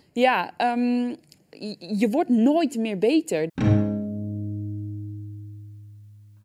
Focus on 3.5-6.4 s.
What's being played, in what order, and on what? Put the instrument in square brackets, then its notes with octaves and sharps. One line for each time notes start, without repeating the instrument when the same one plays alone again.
[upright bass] G#2 C#4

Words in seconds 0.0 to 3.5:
Ja, um, je wordt nooit meer beter.